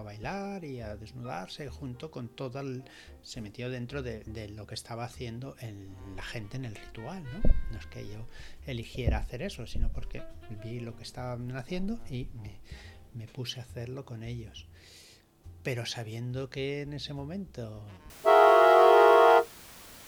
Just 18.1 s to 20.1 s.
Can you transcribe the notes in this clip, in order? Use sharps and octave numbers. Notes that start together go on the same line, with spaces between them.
F4 F#4 G#4 A#4 E5